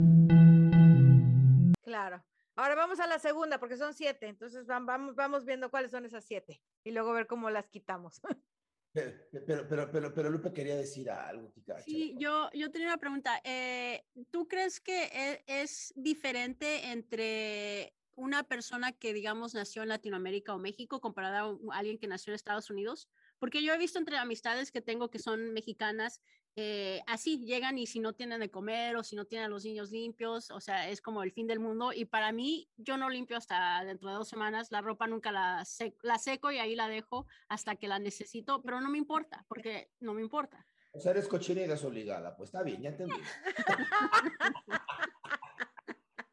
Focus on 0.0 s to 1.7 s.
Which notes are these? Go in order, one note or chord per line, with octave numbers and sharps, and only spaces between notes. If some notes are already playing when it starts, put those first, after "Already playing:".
Already playing: E3
E3
E3
C3
B2
C3
F3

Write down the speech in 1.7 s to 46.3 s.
Claro. Ahora vamos a la segunda, porque son siete. Entonces vamos, vamos viendo cuáles son esas siete y luego ver cómo las quitamos. Pero, pero, pero, pero, Lupe quería decir algo, Kika. Sí, yo, yo tenía una pregunta. Eh, ¿Tú crees que e, es, diferente entre una persona que, digamos, nació en Latinoamérica o México comparada a alguien que nació en Estados Unidos? Porque yo he visto entre amistades que tengo que son mexicanas, eh, así llegan y si no tienen de comer o si no tienen a los niños limpios, o sea, es como el fin del mundo. Y para mí, yo no limpio hasta dentro de dos semanas, la ropa nunca la, la seco y ahí la dejo hasta que la necesito, pero no me importa, porque no me importa. O sea, eres cochina y desobligada, pues está bien, ya entendí.